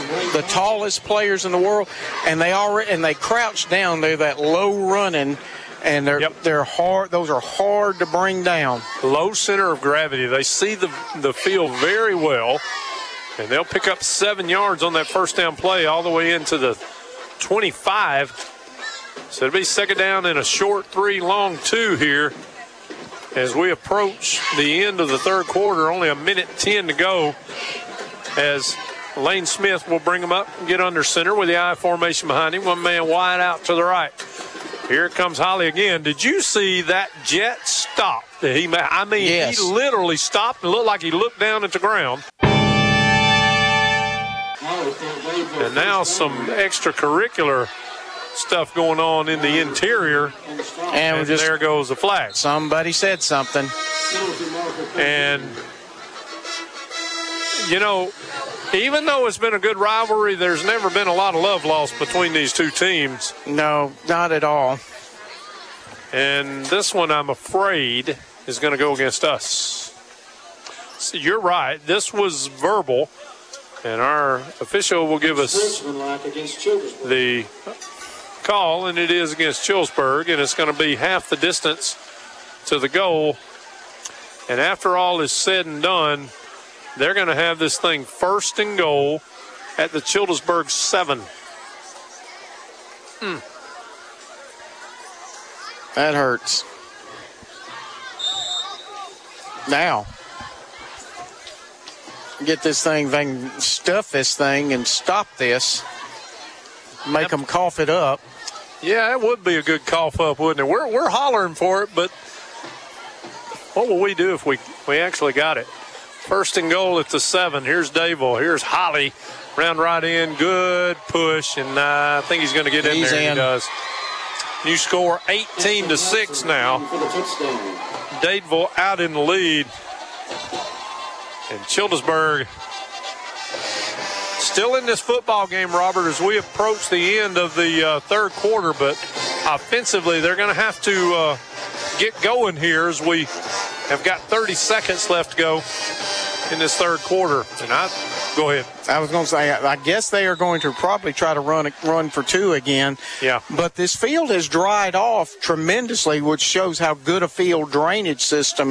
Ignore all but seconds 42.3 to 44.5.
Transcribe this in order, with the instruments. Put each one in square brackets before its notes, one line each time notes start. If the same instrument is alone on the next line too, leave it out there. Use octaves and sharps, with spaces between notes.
[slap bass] D1 C#2 B2 [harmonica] A4 D5 A5 [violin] G5 D6